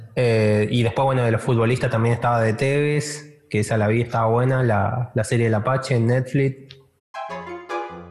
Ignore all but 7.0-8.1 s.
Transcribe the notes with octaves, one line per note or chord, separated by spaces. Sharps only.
E5 G5 G#5 C6
F2 G#4 C#5 B5 A6 C7
F4 C#7
F4 G#4 B4 D5 G#5 D6
F2